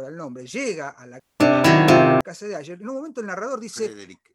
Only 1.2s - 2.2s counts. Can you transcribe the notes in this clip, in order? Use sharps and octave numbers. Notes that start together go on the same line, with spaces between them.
C3 D4
D#3 F#3 E4
C3 F4